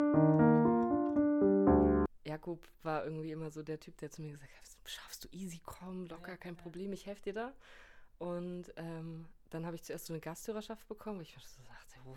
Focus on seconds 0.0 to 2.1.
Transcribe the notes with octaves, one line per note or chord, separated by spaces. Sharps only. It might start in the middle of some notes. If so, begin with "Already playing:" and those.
Already playing: D4
D#3
A#3
F4
D4
D4
G3
D2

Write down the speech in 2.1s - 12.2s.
Jakob war irgendwie immer so der Typ, der zu mir gesagt hat, schaffst du easy, komm, locker, Ja, kein ja. Problem, ich helfe dir da. Und ähm, dann habe ich zuerst so eine Gasthörerschaft bekommen, wo ich so dachte, oh